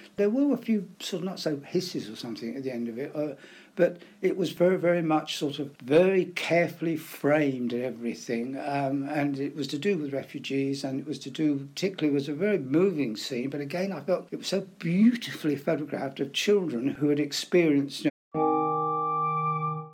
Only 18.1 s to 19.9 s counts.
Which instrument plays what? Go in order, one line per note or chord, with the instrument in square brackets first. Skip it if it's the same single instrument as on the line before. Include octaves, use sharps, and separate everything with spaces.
[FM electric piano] C3 D#3 [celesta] A#4 G5 G#5 [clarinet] D6